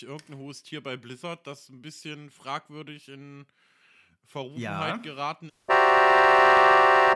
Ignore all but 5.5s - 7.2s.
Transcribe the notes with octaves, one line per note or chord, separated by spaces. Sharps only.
F#4 G4 C5 D5 E5 A#5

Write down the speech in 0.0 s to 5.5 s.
irgendein hohes Tier bei Blizzard, das ein bisschen fragwürdig in Verrufenheit ja. geraten